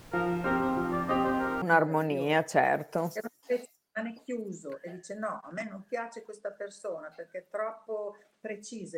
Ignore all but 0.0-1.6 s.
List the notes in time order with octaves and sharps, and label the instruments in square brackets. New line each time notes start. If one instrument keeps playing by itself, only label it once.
[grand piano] F3 [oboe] A#4
[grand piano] C4 G4 [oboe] A#4
[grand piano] F3
[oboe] D5
[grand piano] C4 G4 [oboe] D#5
[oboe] C5
A#4